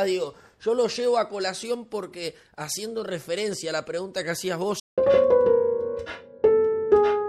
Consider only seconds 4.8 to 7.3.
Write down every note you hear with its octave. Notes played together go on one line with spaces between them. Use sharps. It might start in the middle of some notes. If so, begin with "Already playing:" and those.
C5
C#5
C5
B4
A#4
A4
G#4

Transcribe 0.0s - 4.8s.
Digo, yo lo llevo a colación porque, haciendo referencia a la pregunta que hacías vos,